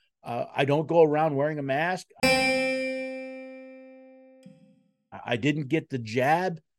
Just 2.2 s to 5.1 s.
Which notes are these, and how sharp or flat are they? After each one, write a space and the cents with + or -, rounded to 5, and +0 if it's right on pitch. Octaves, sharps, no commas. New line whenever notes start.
C4 +0 G5 +0